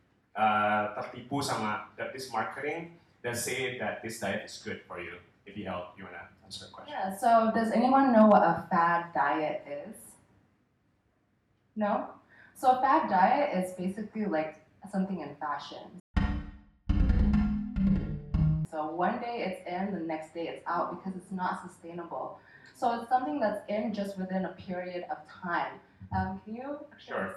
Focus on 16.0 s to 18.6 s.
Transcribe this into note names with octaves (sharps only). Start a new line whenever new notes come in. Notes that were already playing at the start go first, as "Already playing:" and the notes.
D4
D4
C4
B3
G#3
B3
G3
F3
D3
D#3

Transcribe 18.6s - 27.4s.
So one day it's in, the next day it's out because it's not sustainable. So it's something that's in just within a period of time. Um, can you show the Sure.